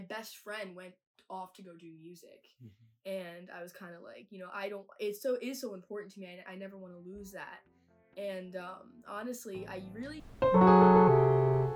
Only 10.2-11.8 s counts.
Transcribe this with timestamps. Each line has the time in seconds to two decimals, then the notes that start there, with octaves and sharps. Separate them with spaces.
10.42 C5
10.53 F#3 A4
10.61 F#4
10.67 G#4
10.81 A4
10.95 A4
11.08 C3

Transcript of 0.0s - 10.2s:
best friend went off to go do music, and I was kind of like, you know, I don't. It's so it is so important to me. I, I never want to lose that. And um, honestly, I really